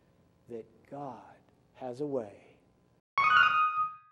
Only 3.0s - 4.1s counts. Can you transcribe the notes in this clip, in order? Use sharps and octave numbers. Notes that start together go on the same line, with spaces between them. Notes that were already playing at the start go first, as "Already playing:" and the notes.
C#6
D#6
F#6
F6
D#6